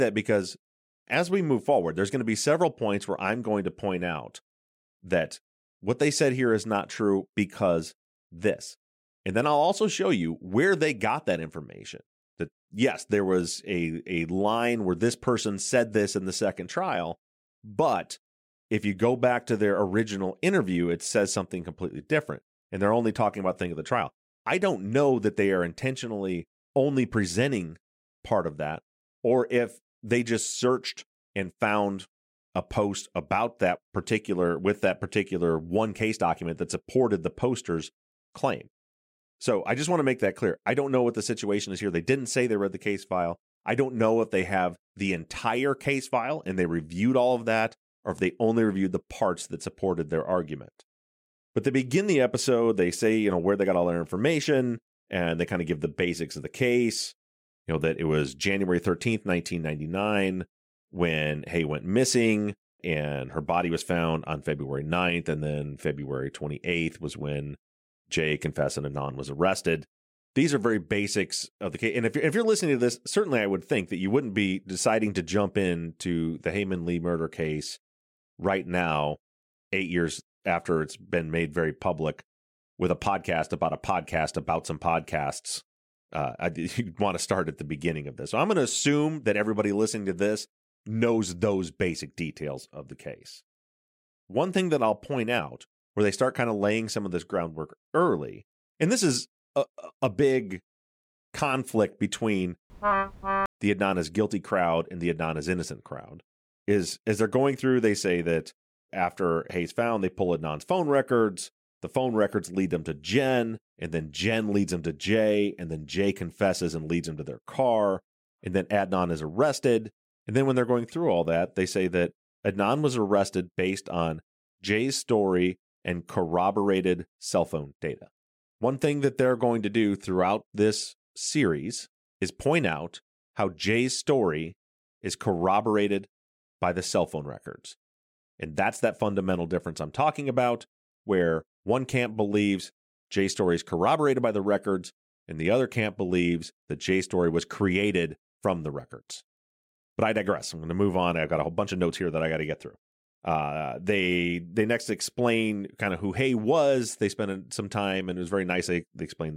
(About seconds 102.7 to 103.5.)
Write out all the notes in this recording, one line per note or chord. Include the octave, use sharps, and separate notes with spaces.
G#3
G3
G3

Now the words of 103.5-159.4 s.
the Adnan is guilty crowd and the Adnan is innocent crowd, is as they're going through, they say that after Hae's found, they pull Adnan's phone records. The phone records lead them to Jen, and then Jen leads them to Jay, and then Jay confesses and leads them to their car, and then Adnan is arrested. And then when they're going through all that, they say that Adnan was arrested based on Jay's story and corroborated cell phone data. One thing that they're going to do throughout this series is point out how Jay's story is corroborated by the cell phone records. And that's that fundamental difference I'm talking about, where one camp believes Jay Story is corroborated by the records, and the other camp believes that Jay Story was created from the records. But I digress. I'm going to move on. I've got a whole bunch of notes here that I got to get through. Uh, they they next explain kind of who Hae was. They spent some time, and it was very nice. They, they explained